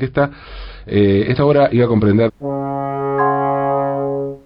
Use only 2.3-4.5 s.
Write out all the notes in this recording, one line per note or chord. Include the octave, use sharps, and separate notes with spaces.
C#3
F#5 C6 G#6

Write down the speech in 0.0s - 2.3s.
esta eh, esta obra iba a comprender